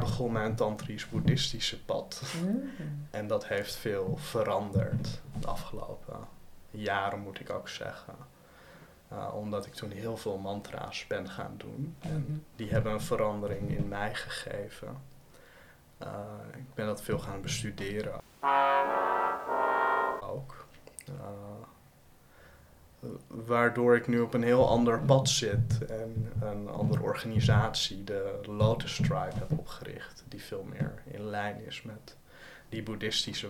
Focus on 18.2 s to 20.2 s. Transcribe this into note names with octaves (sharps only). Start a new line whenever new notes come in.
C#3 F#3
C#2 F#2 F#3 G3 A3
B1 C3 G#3 A3 A#4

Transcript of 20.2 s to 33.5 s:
ook waardoor ik nu op een heel ander pad zit en een andere organisatie, de Lotus Tribe, heb opgericht, die veel meer in lijn is met die boeddhistische